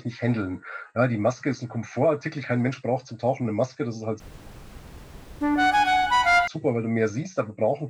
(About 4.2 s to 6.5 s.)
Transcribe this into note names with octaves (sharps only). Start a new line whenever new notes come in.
D4
F#5
G#5
F#5
B5
F5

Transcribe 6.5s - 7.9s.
super, weil du mehr siehst, aber brauchen